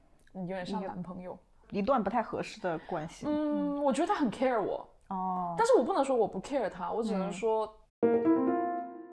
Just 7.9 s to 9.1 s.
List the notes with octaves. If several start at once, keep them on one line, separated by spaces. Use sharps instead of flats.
A#3
A#4
E4
C4
F4